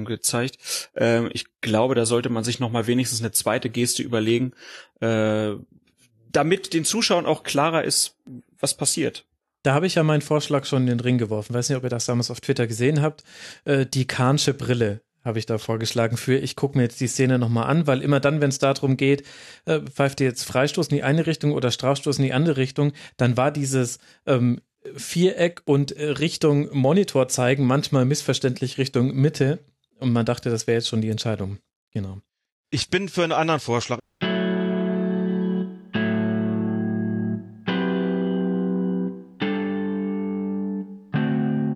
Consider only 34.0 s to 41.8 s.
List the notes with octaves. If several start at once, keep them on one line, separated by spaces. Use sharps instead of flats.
F#3 A3 E4
A2 F#3 A3 E4
F#3 C4 E4 G4 B4
G3 D4 A4
D3 A3 C4 F#4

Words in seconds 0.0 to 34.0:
gezeigt. Ähm, ich glaube, da sollte man sich nochmal wenigstens eine zweite Geste überlegen, äh, damit den Zuschauern auch klarer ist, was passiert. Da habe ich ja meinen Vorschlag schon in den Ring geworfen. Weiß nicht, ob ihr das damals auf Twitter gesehen habt. Äh, die Kahnsche Brille habe ich da vorgeschlagen für. Ich gucke mir jetzt die Szene nochmal an, weil immer dann, wenn es darum geht, äh, pfeift ihr jetzt Freistoß in die eine Richtung oder Strafstoß in die andere Richtung, dann war dieses ähm, Viereck und äh, Richtung Monitor zeigen manchmal missverständlich Richtung Mitte. Und man dachte, das wäre jetzt schon die Entscheidung. Genau. Ich bin für einen anderen Vorschlag.